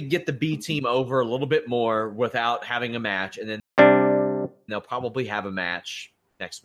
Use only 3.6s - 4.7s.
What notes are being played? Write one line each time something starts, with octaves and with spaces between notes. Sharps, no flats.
C3 G3 D4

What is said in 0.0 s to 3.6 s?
get the B team over a little bit more without having a match, and then